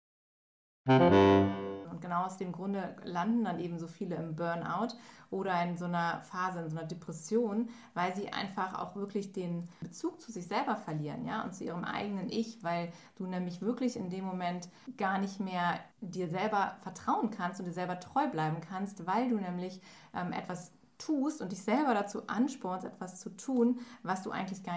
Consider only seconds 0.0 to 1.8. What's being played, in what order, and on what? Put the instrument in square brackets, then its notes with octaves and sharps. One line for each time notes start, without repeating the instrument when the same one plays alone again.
[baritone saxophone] C3
F3
G2